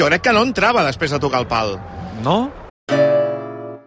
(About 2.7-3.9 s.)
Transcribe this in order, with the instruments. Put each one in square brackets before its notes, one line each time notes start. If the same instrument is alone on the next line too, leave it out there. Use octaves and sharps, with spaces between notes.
[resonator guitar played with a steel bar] A#2 C#3 E4 D5